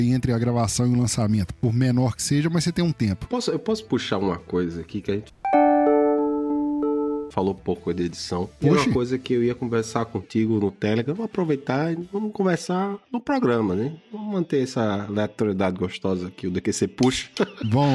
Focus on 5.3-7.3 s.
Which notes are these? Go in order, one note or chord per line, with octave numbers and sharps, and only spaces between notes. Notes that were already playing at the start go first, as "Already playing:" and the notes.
G5
D4 D5 F#5
A4
D4
D4
A4